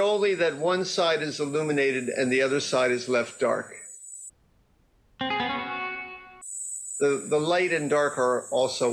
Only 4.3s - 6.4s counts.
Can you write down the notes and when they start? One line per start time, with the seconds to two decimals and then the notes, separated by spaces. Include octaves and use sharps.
5.21 C4
5.30 G#4
5.40 B3
5.49 C#4
5.59 F#4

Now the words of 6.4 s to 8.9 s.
The, the light and dark are also